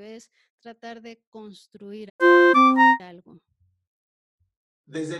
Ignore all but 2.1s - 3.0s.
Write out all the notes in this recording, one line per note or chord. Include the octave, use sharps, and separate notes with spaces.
F4 C5
C4 D6
A#5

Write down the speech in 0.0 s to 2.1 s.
es tratar de construir